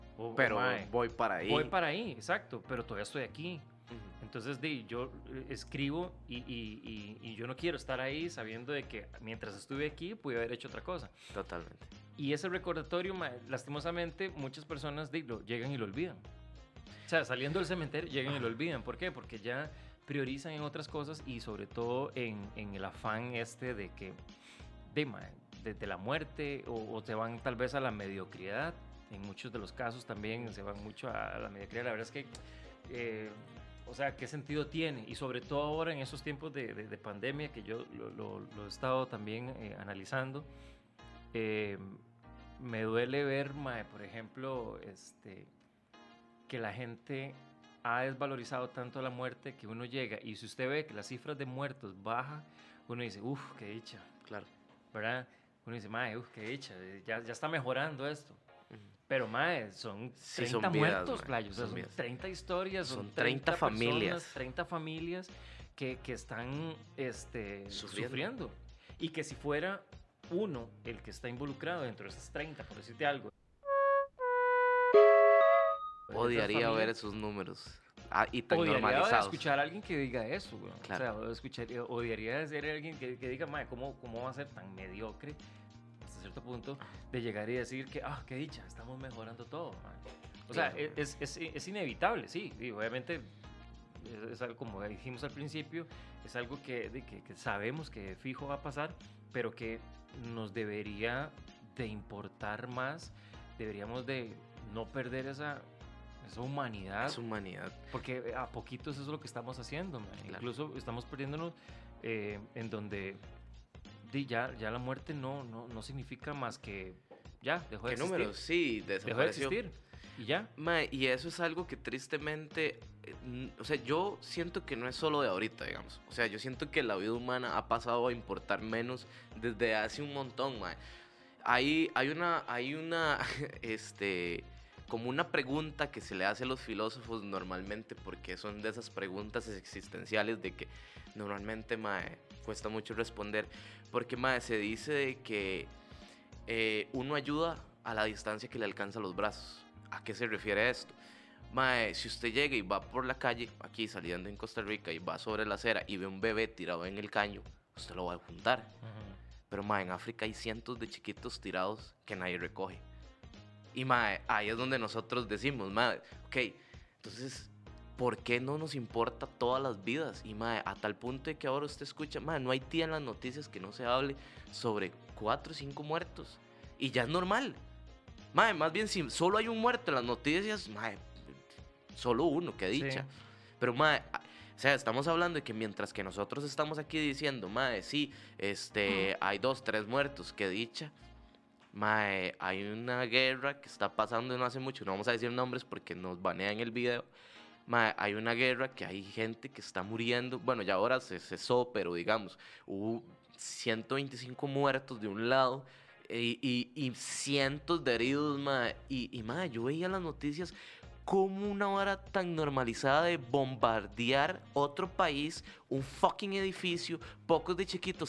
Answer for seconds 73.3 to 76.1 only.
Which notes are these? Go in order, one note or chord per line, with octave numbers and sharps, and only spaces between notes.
C#5
B4
G#4 C#5 E5
D#6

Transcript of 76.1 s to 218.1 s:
Odiaría ver familias, esos números. Ah, y tan Odiaría normalizados. escuchar a alguien que diga eso, güey. Claro. O sea, escucharía- odiaría ser alguien que, que diga, "Mae, ¿cómo, ¿cómo va a ser tan mediocre hasta cierto punto de llegar y decir que, ah, qué dicha, estamos mejorando todo, mae"? O sea, Claro. es, es, es inevitable, sí. Y obviamente, es, es algo como dijimos al principio, es algo que, de que, que sabemos que fijo va a pasar, pero que nos debería de importar más, deberíamos de no perder esa, esa humanidad. Es humanidad. Porque a poquitos eso es lo que estamos haciendo, man. Claro. Incluso estamos perdiéndonos eh, en donde ya, ya la muerte no, no, no significa más que ya, dejó de ¿Qué existir. números? Sí, Dejó de desapareció. existir. Y ya. Y eso es algo que tristemente, eh, o sea, yo siento que no es solo de ahorita, digamos. O sea, yo siento que la vida humana ha pasado a importar menos desde hace un montón, mae. Hay, hay una, hay una, este, como una pregunta que se le hace a los filósofos normalmente, porque son de esas preguntas existenciales de que normalmente, mae, cuesta mucho responder, porque, mae, se dice de que eh, uno ayuda a la distancia que le alcanza los brazos. ¿A qué se refiere esto? Mae, si usted llega y va por la calle, aquí saliendo en Costa Rica, y va sobre la acera y ve un bebé tirado en el caño, usted lo va a juntar. Pero mae, en África hay cientos de chiquitos tirados que nadie recoge. Y mae, ahí es donde nosotros decimos, mae, ok, entonces, ¿por qué no nos importa todas las vidas? Y mae, a tal punto de que ahora usted escucha, mae, no hay día en las noticias que no se hable sobre cuatro o cinco muertos. Y ya es normal. Mae, más bien si solo hay un muerto en las noticias, mae, solo uno, qué Sí. dicha. Pero mae, o sea, estamos hablando de que mientras que nosotros estamos aquí diciendo, mae, sí, este, hay dos, tres muertos, qué dicha. Mae, hay una guerra que está pasando no hace mucho, no vamos a decir nombres porque nos banean el video. Mae, hay una guerra que hay gente que está muriendo. Bueno, ya ahora se cesó, pero digamos, hubo 125 muertos de un lado y, y- y cientos de heridos, mae. Y, y mae, yo veía las noticias como una hora tan normalizada de bombardear otro país, un fucking edificio, pocos de chiquitos